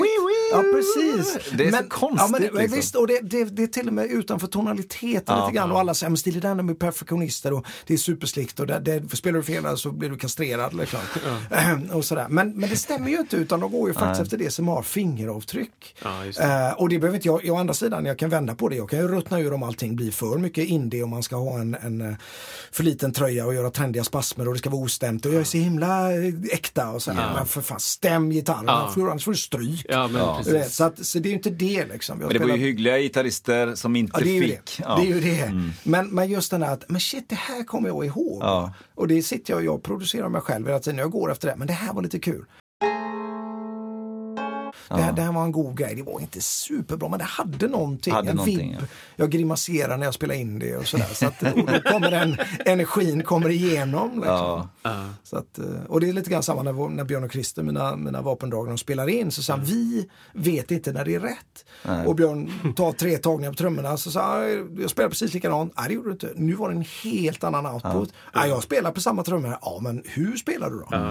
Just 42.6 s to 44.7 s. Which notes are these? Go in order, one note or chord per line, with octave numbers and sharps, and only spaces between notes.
A3 G#4 C5 A#5 C6
C#4 C5 G#5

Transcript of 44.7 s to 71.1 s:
Det, här, det här var en god grej. Det var inte superbra men det hade någonting. Hade en någonting, vibb. ja. Jag grimaserar när jag spelar in det och sådär. Så att, och då kommer den energin kommer igenom. Liksom. Ja. Så att, eh, och det är lite grann samma när, när Björn och Christer, mina, mina vapendrag, de spelar in. Så sa han, vi vet inte när det är rätt. Nej. Och Björn tar tre tagningar på trummorna. Så sa han, jag spelar precis likadant. Nej det gjorde du inte. Nu var det en helt annan output. Ja. jag spelar på samma trummor. Ja men hur spelar du då?